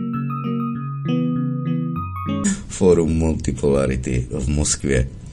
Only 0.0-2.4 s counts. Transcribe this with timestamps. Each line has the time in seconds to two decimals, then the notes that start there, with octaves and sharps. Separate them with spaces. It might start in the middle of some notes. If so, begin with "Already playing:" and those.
Already playing: C#3 F#3 A#3 E6
0.13 C#3 E6
0.30 D#6
0.44 F#3 A#3 D#6
0.60 D#6
0.75 C#3
1.05 E3 B3
1.36 C#3
1.65 E3 B3
1.96 F#2 D#6
2.16 C#6
2.26 D#3 G#3 C#4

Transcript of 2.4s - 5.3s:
Forum Multipolarity v Moskvě.